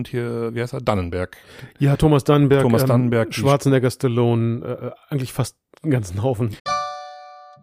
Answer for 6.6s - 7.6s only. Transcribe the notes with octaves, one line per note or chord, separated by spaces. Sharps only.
D5 F#5 D6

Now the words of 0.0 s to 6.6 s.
Und hier, wie heißt er? Dannenberg. Ja, Thomas Dannenberg. ähm, Thomas Dannenberg, die- Schwarzenegger, Stallone, äh, eigentlich fast einen ganzen Haufen.